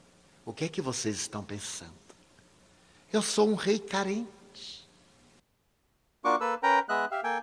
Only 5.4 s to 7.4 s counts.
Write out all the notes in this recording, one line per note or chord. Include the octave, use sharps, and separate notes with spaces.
A#3 D4 F4 F#4 C#6 D6
A#3 A4 B4 E6
C#4 A#4 B4 G5 A#5
G#3 B3 D#5 E5 F#6
G4 E5 F5
A#3 A4 G5 G#5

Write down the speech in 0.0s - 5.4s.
o que é que vocês estão pensando. Eu sou um rei carente.